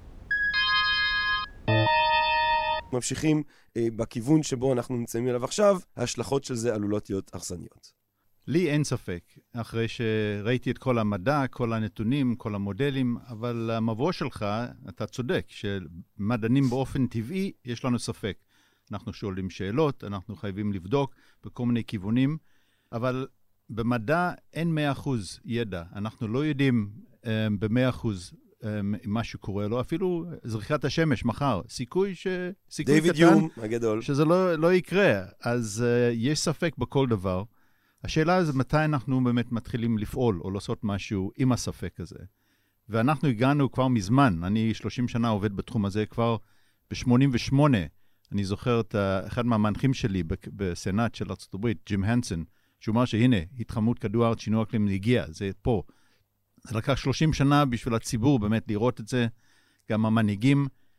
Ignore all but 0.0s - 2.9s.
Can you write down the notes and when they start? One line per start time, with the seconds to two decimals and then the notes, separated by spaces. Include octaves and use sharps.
0.31 G#6
0.54 C6 D#6
1.68 A2 D#5 A5
1.86 A#5